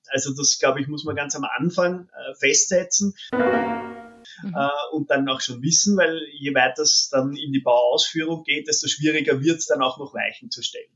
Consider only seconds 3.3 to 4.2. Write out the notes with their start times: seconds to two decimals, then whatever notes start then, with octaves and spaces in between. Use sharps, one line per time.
3.33 B3
3.39 A#3
3.46 F#4
3.53 A#3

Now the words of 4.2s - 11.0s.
mhm. äh, und dann auch schon wissen, weil je weiter es dann in die Bauausführung geht, desto schwieriger wird es dann auch noch Weichen zu stellen.